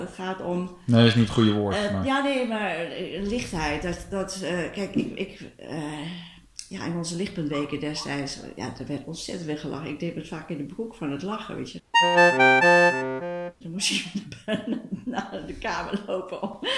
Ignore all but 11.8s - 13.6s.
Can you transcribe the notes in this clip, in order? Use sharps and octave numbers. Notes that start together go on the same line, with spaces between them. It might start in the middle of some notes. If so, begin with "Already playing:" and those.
A#5
F3
A5
C3
G5
F3 A5
C3
F3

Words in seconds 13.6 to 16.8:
Dan moest ik naar de kamer lopen om,